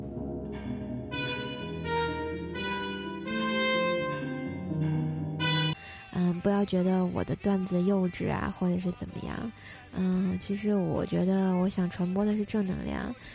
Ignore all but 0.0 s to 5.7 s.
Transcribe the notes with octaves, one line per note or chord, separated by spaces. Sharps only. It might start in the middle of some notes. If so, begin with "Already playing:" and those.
Already playing: C#2 B2
C#2
G#3
B2
B2
C#3 B4
G#3
E2
G#3 A#4
D#4
F3
G3 B4
D4
E3
A3 C5
G4
F3
D3
C4
F#2
D#3
B3
G2
D#3 B4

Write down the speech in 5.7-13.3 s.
嗯，不要觉得我的段子幼稚啊，或者是怎么样。嗯，其实我觉得我想传播的是正能量。